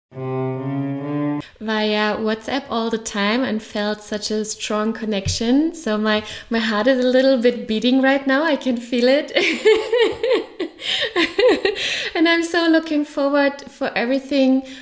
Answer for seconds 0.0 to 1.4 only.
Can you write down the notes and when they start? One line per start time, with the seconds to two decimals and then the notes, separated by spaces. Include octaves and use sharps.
0.14 C3
0.58 C#3
1.01 D3